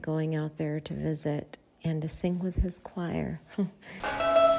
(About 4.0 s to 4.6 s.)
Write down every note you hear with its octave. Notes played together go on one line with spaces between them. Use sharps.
C#3 G#3 C#4
E5
E5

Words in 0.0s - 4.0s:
going out there to visit and to sing with his choir.